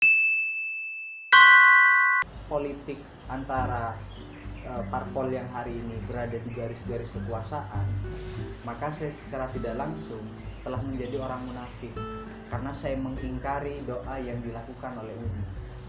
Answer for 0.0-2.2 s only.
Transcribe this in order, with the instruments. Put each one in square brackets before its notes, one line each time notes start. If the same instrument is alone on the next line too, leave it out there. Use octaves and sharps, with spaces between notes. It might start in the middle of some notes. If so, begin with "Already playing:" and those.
[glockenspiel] E7
C6 C#6 F#6 G6 B6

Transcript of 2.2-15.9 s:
politik antara eh, parpol yang hari ini berada di garis-garis kekuasaan, maka saya secara tidak langsung telah menjadi orang munafik karena saya mengingkari doa yang dilakukan oleh Umi.